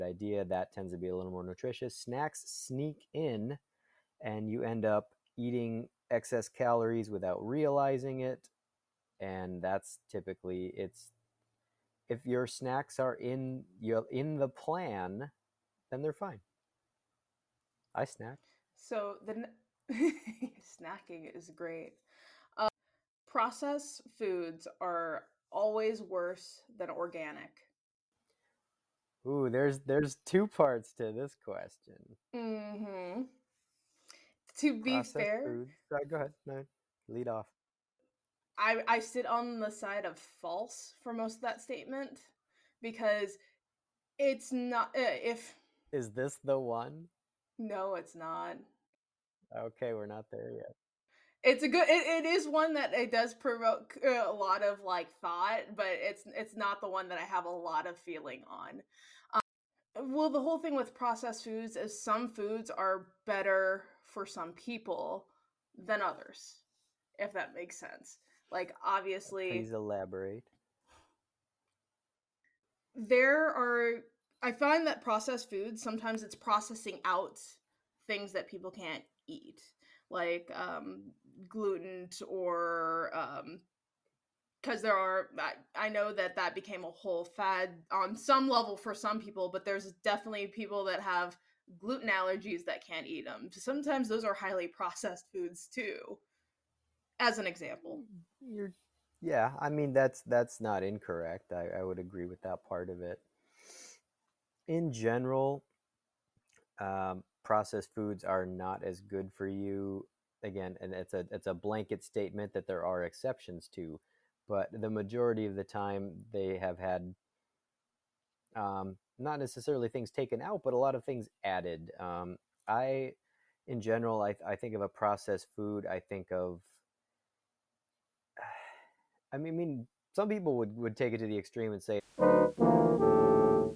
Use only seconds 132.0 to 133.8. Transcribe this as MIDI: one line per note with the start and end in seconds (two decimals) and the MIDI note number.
132.19 132.45 38
132.19 132.45 54
132.19 132.45 63
132.19 132.45 71
132.19 132.45 72
132.59 132.97 38
132.59 132.97 52
132.59 132.97 53
132.59 132.97 58
132.97 133.69 34
132.97 133.69 39
132.97 133.69 45
132.97 133.69 67
132.97 133.69 69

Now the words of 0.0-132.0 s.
idea. That tends to be a little more nutritious. Snacks sneak in, and you end up eating excess calories without realizing it and that's typically it's if your snacks are in your in the plan then they're fine. I snack. So the snacking is great. Uh, processed foods are always worse than organic. Ooh there's there's two parts to this question. Mm-hmm to be fair, food. Right, go ahead. No, lead off. I I sit on the side of false for most of that statement because it's not uh, if is this the one? No, it's not. Okay, we're not there yet. it's a good it, it is one that it does provoke a lot of like thought but it's it's not the one that i have a lot of feeling on um, well the whole thing with processed foods is some foods are better for some people than others if that makes sense. Like obviously please elaborate. There are i find that processed foods sometimes it's processing out things that people can't eat like um, gluten or um, because there are I, I know that that became a whole fad on some level for some people but there's definitely people that have gluten allergies that can't eat them sometimes those are highly processed foods too as an example. You're yeah i mean that's that's not incorrect. I, I would agree with that part of it. In general um, processed foods are not as good for you. Again and it's a it's a blanket statement that there are exceptions to but the majority of the time they have had um, not necessarily things taken out but a lot of things added um, i in general I, I think of a processed food i think of i mean, I mean some people would, would take it to the extreme and say